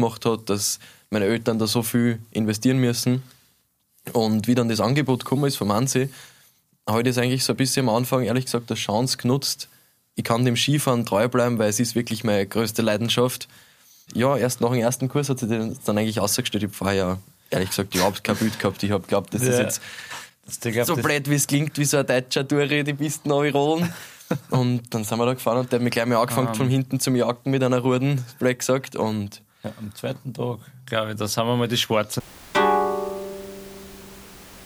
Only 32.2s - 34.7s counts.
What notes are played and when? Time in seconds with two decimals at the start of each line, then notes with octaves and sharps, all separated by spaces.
32.55 G3 D4 F#4 G#4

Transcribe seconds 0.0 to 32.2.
gemacht hat, dass meine Eltern da so viel investieren müssen. Und wie dann das Angebot gekommen ist vom Ansee, habe ich das eigentlich so ein bisschen am Anfang, ehrlich gesagt, als Chance genutzt. Ich kann dem Skifahren treu bleiben, weil es ist wirklich meine größte Leidenschaft. Ja, erst nach dem ersten Kurs hat sich das dann eigentlich ausgestellt. Ich habe vorher ja, ehrlich gesagt überhaupt kein Bild gehabt. Ich habe geglaubt, das ja. ist jetzt glaub, so blöd, wie es klingt, wie so ein deutscher Touri, die Pisten rollen. und dann sind wir da gefahren und der hat mich gleich mal angefangen, um, von hinten zum Jagen mit einer Ruden, blöd gesagt. Und ja, am zweiten Tag, glaube ich, da sind wir mal die Schwarze